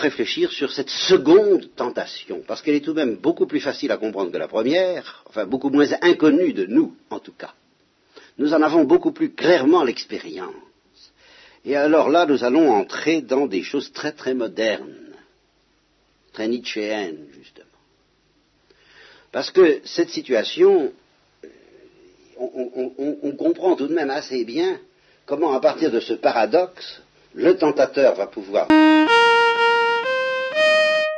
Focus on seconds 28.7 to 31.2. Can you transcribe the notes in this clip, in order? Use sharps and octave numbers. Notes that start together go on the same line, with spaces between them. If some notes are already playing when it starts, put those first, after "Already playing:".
Already playing: D#4
A#4
A#4
C5
D#5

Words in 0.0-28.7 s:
réfléchir sur cette seconde tentation, parce qu'elle est tout de même beaucoup plus facile à comprendre que la première, enfin beaucoup moins inconnue de nous en tout cas. Nous en avons beaucoup plus clairement l'expérience. Et alors là, nous allons entrer dans des choses très très modernes très nietzschéenne, justement. Parce que cette situation, euh, on, comprend tout de même assez bien comment, à partir de ce paradoxe, le tentateur va pouvoir